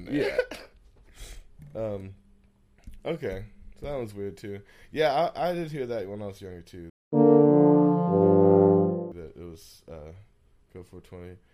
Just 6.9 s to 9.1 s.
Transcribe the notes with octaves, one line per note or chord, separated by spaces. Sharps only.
D3 A#3
F3
G2